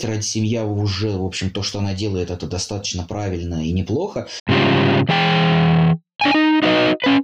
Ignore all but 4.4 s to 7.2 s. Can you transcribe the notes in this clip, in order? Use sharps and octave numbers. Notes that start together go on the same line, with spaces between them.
G#2 C#3 G3 F4 G4
E3 G#4 G5
D4 G5 G#5
D#4
D#4 F#4 B4 C#5 D#5
C#4 B4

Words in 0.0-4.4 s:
Ради семья уже, в общем, то, что она делает, это достаточно правильно и неплохо.